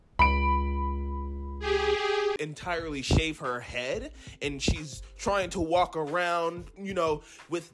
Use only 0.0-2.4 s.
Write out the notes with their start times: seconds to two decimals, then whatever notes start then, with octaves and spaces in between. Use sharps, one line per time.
0.19 C#2 B5 D7
1.59 G4 G#4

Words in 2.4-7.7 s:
entirely shave her head and she's trying to walk around, you know, with